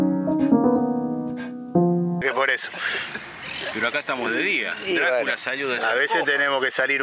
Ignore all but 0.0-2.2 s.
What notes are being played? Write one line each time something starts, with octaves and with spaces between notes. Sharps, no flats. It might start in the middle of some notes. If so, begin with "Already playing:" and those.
Already playing: F#3 C#4 D#4
D#4
C#4
A#3
B3
B3
F3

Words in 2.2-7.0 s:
que por eso. Pero acá estamos de día. Y Drácula bueno, salió de a veces tenemos que salir